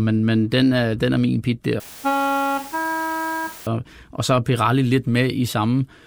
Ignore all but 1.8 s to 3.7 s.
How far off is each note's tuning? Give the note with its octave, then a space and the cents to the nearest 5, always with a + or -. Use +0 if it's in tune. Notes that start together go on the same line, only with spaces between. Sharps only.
C#4 -5
E4 -40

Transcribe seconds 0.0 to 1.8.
Men, men den, er, den er min pit der.